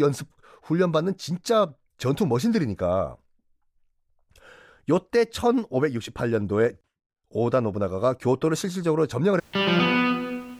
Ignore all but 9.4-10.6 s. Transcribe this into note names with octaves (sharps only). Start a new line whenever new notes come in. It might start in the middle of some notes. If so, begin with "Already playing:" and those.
G3
F3
B3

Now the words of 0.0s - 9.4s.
연습 훈련받는 진짜 전투 machine들이니까. 요때 1568년도에 오다 노부나가가 교토를 실질적으로 점령을